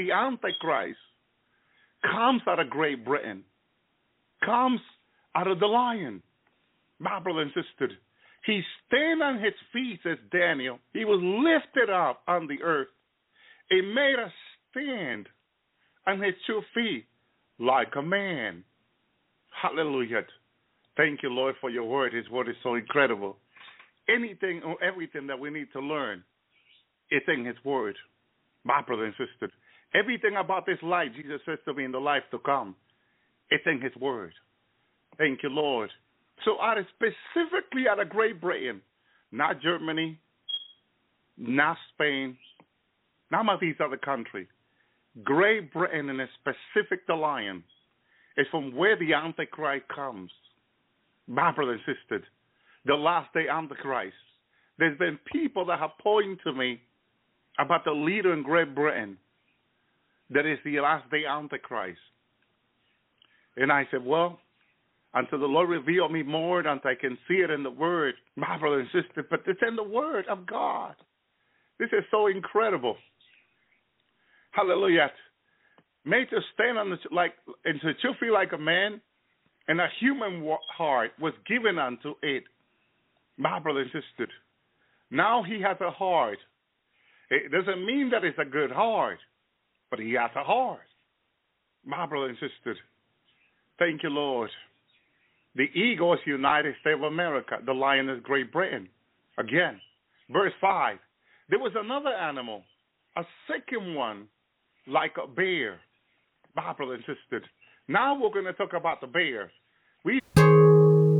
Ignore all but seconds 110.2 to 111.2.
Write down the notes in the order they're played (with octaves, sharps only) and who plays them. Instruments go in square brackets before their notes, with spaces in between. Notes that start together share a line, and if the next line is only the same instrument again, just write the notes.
[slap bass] D#3 [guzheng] G#4 C5 C#5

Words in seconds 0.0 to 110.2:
the Antichrist comes out of Great Britain comes out of the lion. My brother and he stand on his feet, says Daniel. He was lifted up on the earth. He made us stand on his two feet like a man. Hallelujah. Thank you, Lord, for your word. His word is so incredible. Anything or everything that we need to learn is in his word. My brother and sister, everything about this life, Jesus says to me in the life to come, it's in his word. Thank you, Lord. So out of specifically out of Great Britain, not Germany, not Spain, none of these other countries. Great Britain and a specific alliance is from where the Antichrist comes. My brother and sister, the last day Antichrist. There's been people that have pointed to me about the leader in Great Britain that is the last day Antichrist. And I said, well, until the Lord reveal me more, until I can see it in the Word, my brother and sister, but it's in the Word of God. This is so incredible. Hallelujah. Made to stand on the, like, and to feel like a man, and a human heart was given unto it. My brother and sister, now he has a heart. It doesn't mean that it's a good heart, but he has a heart. My brother and sister, Thank you, Lord. The eagle is United States of America. The lion is Great Britain. Again, verse 5. There was another animal, a second one, like a bear. My insisted. Now we're going to talk about the bear. We